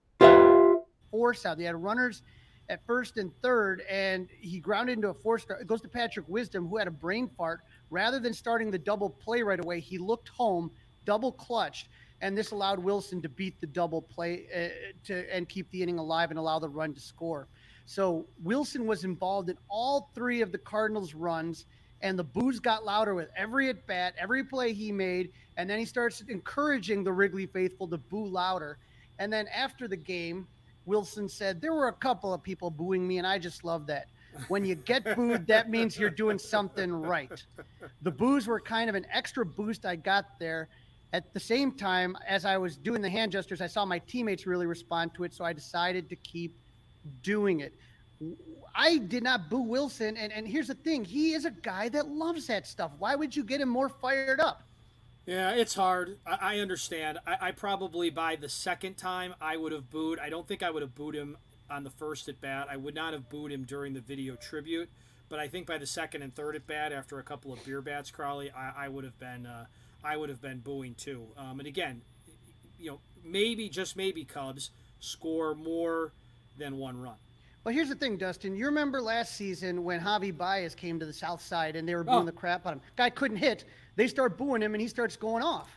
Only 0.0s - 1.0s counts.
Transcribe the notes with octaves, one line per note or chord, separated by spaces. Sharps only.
F4 G4 B4 D5 E5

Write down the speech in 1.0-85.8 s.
force out. They had runners at first and third, and he grounded into a force. It goes to Patrick Wisdom, who had a brain fart. Rather than starting the double play right away, he looked home, double clutched, and this allowed Willson to beat the double play uh, to and keep the inning alive and allow the run to score. So Willson was involved in all three of the Cardinals' runs and the boos got louder with every at bat, every play he made, and then he starts encouraging the Wrigley faithful to boo louder. And then after the game, Willson said there were a couple of people booing me, and I just love that. When you get booed, that means you're doing something right. The boos were kind of an extra boost I got there. At the same time, as I was doing the hand gestures, I saw my teammates really respond to it, so I decided to keep doing it. I did not boo Willson. And, and here's the thing he is a guy that loves that stuff. Why would you get him more fired up? Yeah, it's hard. I, I understand. I, I, probably, by the second time, I would have booed. I don't think I would have booed him on the first at bat. I would not have booed him during the video tribute. But I think by the second and third at bat, after a couple of beer bats, Crawly, I, I would have been, uh, I would have been booing too. Um, and again, you know, maybe just maybe Cubs score more than one run. Well, here's the thing, Dustin. You remember last season when Javi Baez came to the South Side and they were booing oh. the crap out of him. Guy couldn't hit. They start booing him and he starts going off.